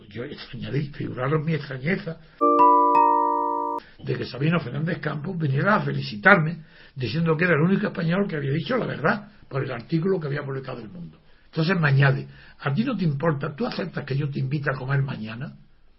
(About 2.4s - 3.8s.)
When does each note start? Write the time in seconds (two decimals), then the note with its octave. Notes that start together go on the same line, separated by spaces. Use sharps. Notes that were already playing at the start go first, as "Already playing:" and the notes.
Already playing: D4 F4 A#4 D5 D6
2.59 B5
2.95 A#5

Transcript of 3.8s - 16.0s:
de que Sabino Fernández Campos viniera a felicitarme diciendo que era el único español que había dicho la verdad por el artículo que había publicado el mundo. Entonces me añade, ¿a ti no te importa? ¿Tú aceptas que yo te invite a comer mañana?